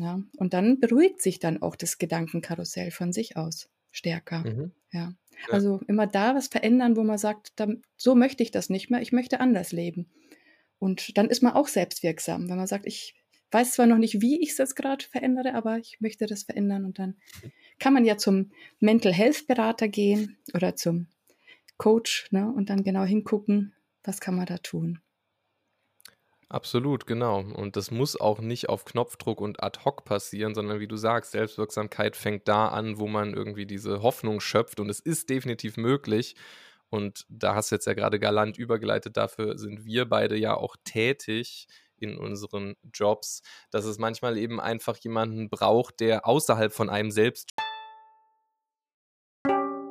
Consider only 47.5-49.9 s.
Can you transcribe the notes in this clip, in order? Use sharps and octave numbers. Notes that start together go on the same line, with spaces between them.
A5
C#4 G4